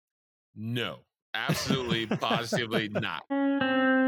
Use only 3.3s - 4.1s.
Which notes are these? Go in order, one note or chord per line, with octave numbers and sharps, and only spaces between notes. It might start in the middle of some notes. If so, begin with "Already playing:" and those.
Already playing: C#4
C4